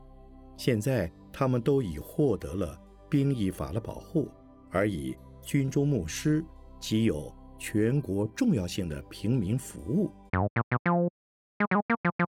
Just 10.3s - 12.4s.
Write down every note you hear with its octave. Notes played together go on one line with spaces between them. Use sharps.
F#2
G#2
A#2
B2
F3
G#3
F#3
G#3
A#3
F3
F3